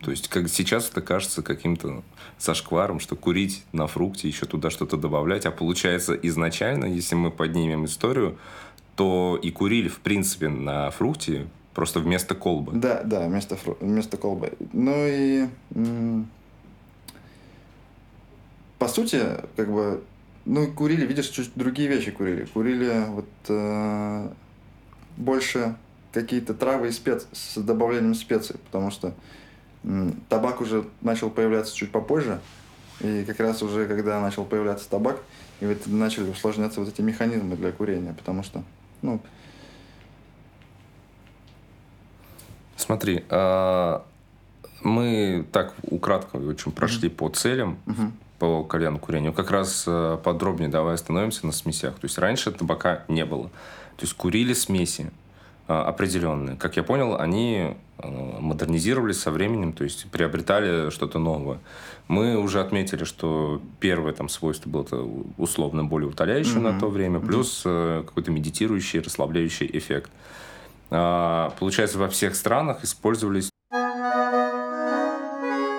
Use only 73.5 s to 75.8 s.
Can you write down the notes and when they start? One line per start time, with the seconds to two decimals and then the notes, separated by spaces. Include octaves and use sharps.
73.72 B3 G#5
73.93 B3
74.03 F#5
74.11 B3 D#5
74.19 F#5
74.31 B3 D#5
74.51 B3
74.71 D#4
74.86 F#5
74.90 C#4 D#5
75.10 C#4
75.29 C#4
75.42 B4
75.49 G#4 C#5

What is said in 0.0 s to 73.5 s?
То есть, как сейчас это кажется каким-то зашкваром, что курить на фрукте, еще туда что-то добавлять. А получается, изначально, если мы поднимем историю, то и курили, в принципе, на фрукте просто вместо колбы. Да, да, вместо, фру... вместо колбы. Ну и по сути, как бы ну, курили, видишь, чуть другие вещи курили. Курили вот э, больше какие-то травы и спец с добавлением специй, потому что табак уже начал появляться чуть попозже, и как раз уже когда начал появляться табак, и вот начали усложняться вот эти механизмы для курения, потому что, ну... Смотри, а мы так украдко очень прошли mm-hmm. по целям. Mm-hmm по кальяну курению. Как раз э, подробнее давай остановимся на смесях. То есть раньше табака не было. То есть курили смеси определенные. Как я понял, они э, модернизировались со временем, то есть приобретали что-то новое. Мы уже отметили, что первое там свойство было это условно более утоляющее mm-hmm. на то время, плюс mm-hmm. какой-то медитирующий, расслабляющий эффект. А, получается, во всех странах использовались